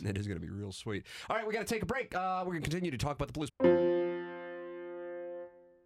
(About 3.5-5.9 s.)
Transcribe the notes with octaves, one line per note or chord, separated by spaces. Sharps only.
F3 C4